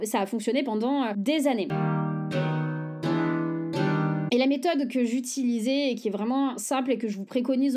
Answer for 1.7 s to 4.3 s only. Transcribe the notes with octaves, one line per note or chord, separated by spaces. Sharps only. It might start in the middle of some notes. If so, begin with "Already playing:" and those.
Already playing: D#3 G3 A#3
D#3 F#3 B3 D#4
E3 G#3 B3 D4
D#3 G3 B3 D4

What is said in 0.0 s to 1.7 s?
Ça a fonctionné pendant euh, des années.